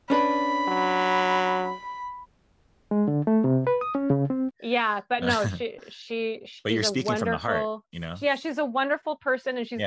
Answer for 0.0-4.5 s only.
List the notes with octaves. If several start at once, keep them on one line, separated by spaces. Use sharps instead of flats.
C#4 D4 B4 B5
F#3
G#3
D3
A3
C3
B4
D#6
C#4
C#3
C4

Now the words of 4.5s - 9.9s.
Yeah, but no, she she. but you're speaking from the heart, you know. Yeah, she's a wonderful person, and she's yeah.